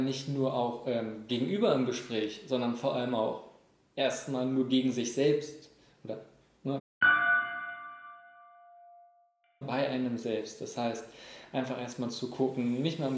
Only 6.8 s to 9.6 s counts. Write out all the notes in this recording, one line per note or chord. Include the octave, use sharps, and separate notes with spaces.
F5 D6 F#6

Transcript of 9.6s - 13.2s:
bei einem selbst. Das heißt, einfach erstmal zu gucken, nicht nur im